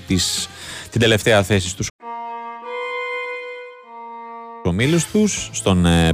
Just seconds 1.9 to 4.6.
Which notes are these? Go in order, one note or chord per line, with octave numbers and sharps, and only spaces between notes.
A#3
B4 C6
A#3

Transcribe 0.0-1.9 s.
τις, την τελευταία θέση στους